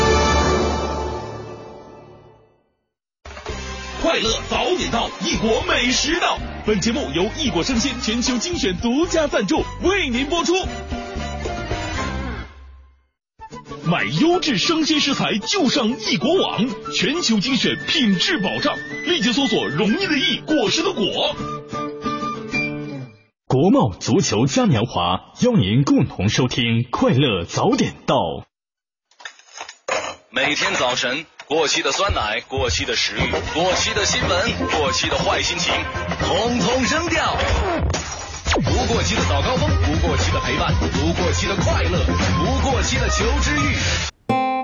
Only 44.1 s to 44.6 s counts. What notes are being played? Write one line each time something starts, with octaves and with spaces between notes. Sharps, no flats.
C4